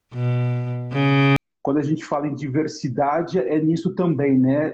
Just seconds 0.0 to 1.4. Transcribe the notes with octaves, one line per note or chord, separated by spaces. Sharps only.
B2
C#3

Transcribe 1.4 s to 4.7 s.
quando a gente fala em diversidade, é nisso também, né?